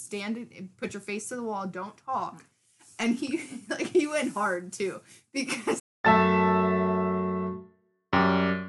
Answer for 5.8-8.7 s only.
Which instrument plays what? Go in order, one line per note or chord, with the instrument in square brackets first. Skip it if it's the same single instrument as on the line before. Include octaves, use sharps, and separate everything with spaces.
[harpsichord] F#2 A3 [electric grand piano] E5 A5 A6
[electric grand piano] F#2 [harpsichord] G3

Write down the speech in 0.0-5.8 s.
stand and put your face to the wall, don't talk. And he like he went hard too. Because